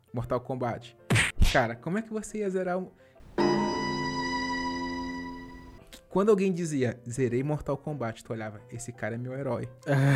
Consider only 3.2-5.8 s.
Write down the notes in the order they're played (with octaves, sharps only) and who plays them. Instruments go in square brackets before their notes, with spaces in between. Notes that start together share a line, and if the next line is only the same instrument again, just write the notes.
[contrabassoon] F2 [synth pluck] D3 G#3 [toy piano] F4 A#5 [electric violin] B5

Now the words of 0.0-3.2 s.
Mortal Kombat. Cara, como é que você ia zerar um.